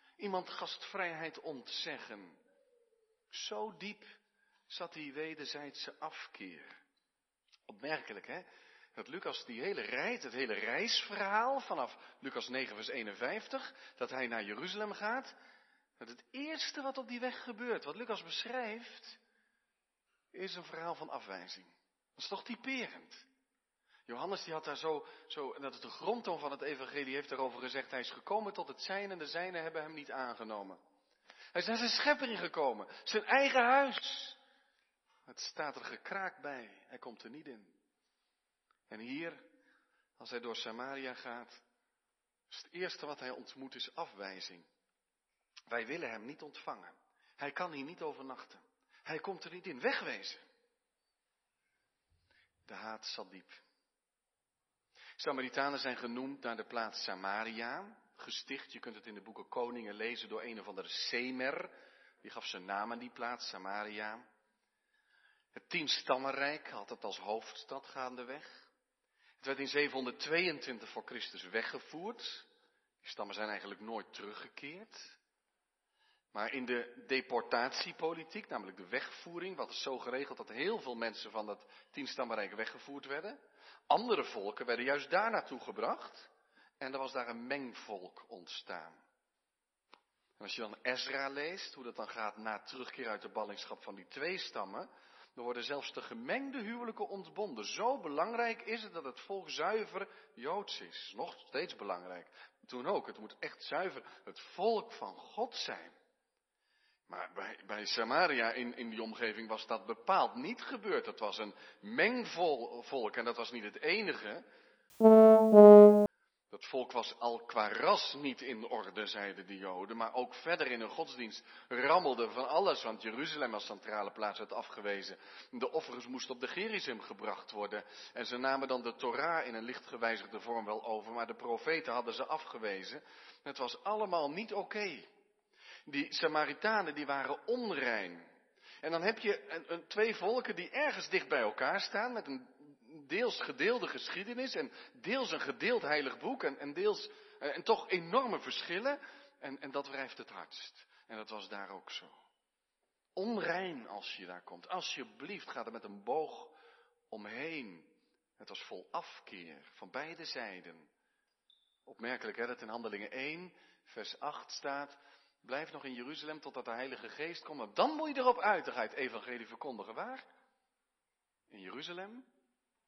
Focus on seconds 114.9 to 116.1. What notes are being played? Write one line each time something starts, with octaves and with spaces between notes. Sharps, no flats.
A3
G#3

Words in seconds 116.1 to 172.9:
Dat volk was al qua ras niet in orde, zeiden de Joden, maar ook verder in hun godsdienst rammelde van alles, want Jeruzalem als centrale plaats werd afgewezen. De offers moesten op de Gerizim gebracht worden en ze namen dan de Torah in een licht gewijzigde vorm wel over, maar de profeten hadden ze afgewezen. Het was allemaal niet oké. Die Samaritanen die waren onrein. En dan heb je een, twee volken die ergens dicht bij elkaar staan met een deels gedeelde geschiedenis en deels een gedeeld heilig boek en, en deels eh, en toch enorme verschillen. En, en dat wrijft het hardst. En dat was daar ook zo. Onrein als je daar komt. Alsjeblieft, ga er met een boog omheen. Het was vol afkeer van beide zijden. Opmerkelijk hè, dat in Handelingen 1, vers 8 staat. Blijf nog in Jeruzalem totdat de Heilige Geest komt. Want dan moet je erop uit. Dan ga je het evangelie verkondigen. Waar? In Jeruzalem.